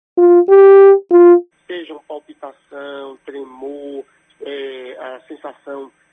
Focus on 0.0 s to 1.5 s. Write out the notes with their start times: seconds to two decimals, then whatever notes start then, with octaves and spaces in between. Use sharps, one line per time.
0.18 F4
0.49 G4
1.11 F4